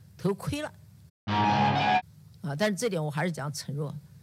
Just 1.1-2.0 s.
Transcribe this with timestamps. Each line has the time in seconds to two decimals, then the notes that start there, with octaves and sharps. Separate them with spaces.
1.28 G#2
1.44 C#2 G#5
1.76 F#5 G#5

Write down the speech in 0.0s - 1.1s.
投亏了，